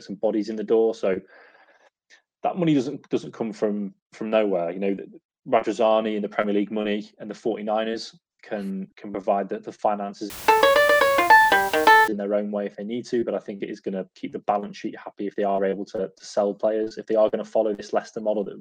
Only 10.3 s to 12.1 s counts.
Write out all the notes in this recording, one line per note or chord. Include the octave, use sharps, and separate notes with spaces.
A4
C#5
D5
D5
C#5
F4
A5
G3
D#3
A4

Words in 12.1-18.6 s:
in their own way if they need to. But I think it is going to keep the balance sheet happy if they are able to, to sell players, if they are going to follow this Leicester model that